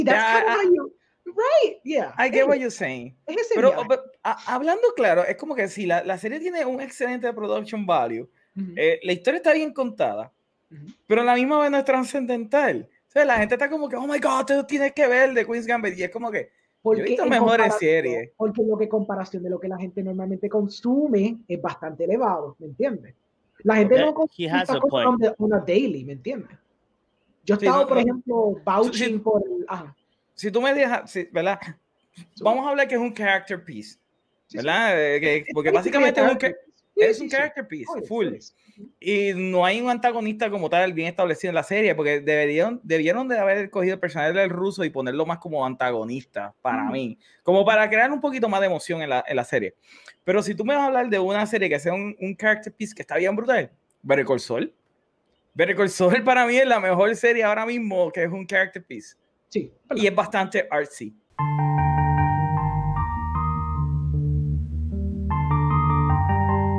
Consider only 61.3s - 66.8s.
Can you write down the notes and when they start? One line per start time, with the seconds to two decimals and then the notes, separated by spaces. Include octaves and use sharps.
61.39 D3 A5 C6
61.59 D3 G5 A#5
61.78 D#2 G5 A#5
61.98 D3 G5 A#5
62.18 G2 G5 A#5
62.38 D#3
62.57 G1 A5 C6
62.77 G1
62.96 D#2 A#5 D6
63.16 D#2
63.35 D#3 C6 D#6
63.55 D#2
63.75 D3
63.94 D2
64.14 D3
64.33 D2
64.52 D#2
64.72 D#2
64.92 G3
65.12 D#2
65.31 D3 A5 C6
65.50 D3 A#5 D6
65.70 D#2 C6 D#6
65.90 D3 A#5 D6
66.09 F#2 G5 A#5
66.29 G3 G5 A#5
66.49 G3 A5 C6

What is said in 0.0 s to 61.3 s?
that's Yeah, kind of I- how you, right, yeah. I get what you're saying. es Pero, pero, a- hablando claro, es como que si la, la serie tiene un excelente production value, eh, la historia está bien contada, pero a la misma vez no es trascendental. O sea, la gente está como que, oh my god, tú tienes que ver de Queen's Gambit. Y es como que, Porque he visto en mejores comparación- series. Porque lo que comparación de lo que la gente normalmente consume es bastante elevado, ¿me entiendes? La gente Okay, no he consume has estas a cosas point. on the- on a daily, ¿me entiendes? Yo he Sí, estado, no, por no. ejemplo, vouching Sí. por el... Ajá. si tú me dejas, sí, ¿verdad? Vamos a hablar que es un character piece, ¿verdad? Eh, que- porque básicamente es un, Sí, es un character piece, full. Y no hay un antagonista como tal bien establecido en la serie, porque deberían, debieron de haber cogido el personaje del ruso y ponerlo más como antagonista para Mm. mí, como para crear un poquito más de emoción en la, en la serie. Pero si tú me vas a hablar de una serie que sea un, un character piece que está bien brutal, Better Call Saul. Better Call Saul para mí es la mejor serie ahora mismo que es un character piece. Sí, Y es bastante artsy,